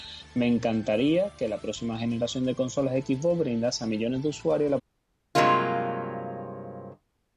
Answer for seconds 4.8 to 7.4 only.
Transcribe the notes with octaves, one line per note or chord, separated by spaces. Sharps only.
G2 C3 F#3 G#3 A#3 F4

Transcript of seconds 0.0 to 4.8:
Me encantaría que la próxima generación de consolas Xbox brindase a millones de usuarios la